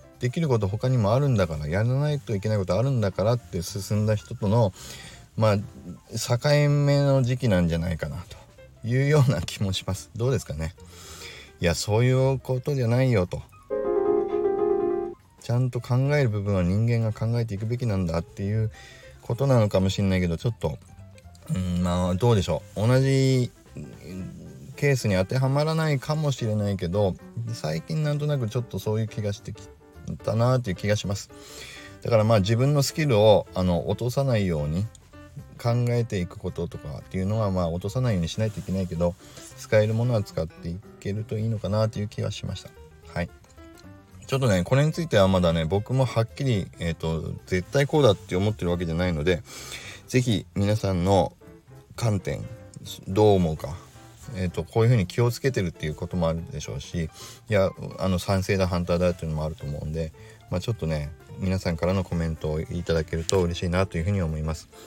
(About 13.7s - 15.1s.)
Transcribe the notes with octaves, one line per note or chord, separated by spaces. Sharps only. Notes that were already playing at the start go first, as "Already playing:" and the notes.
Already playing: G#4 A#4 C5 C#5
F4 G#4
G4
F4 G#4
G4
F4 G#4
G4
F4 G#4
G4
F4
G4